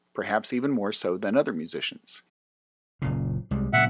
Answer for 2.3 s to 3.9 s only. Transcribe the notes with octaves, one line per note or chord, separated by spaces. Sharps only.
F#1 A#2 C#3
C2 G3 G#3
A#2 C#3 F#3 E5 F#5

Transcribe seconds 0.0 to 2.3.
perhaps even more so than other musicians.